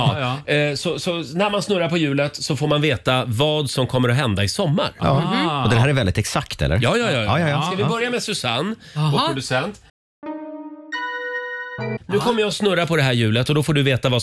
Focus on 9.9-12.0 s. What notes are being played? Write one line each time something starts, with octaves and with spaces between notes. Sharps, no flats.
D4 D#4
B4 B5 F#6 A#6
B2 A3 G#4 A#4 B6 D7